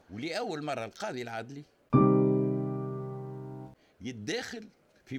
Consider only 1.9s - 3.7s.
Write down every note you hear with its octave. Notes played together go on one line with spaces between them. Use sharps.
C3 D#3 G3 D6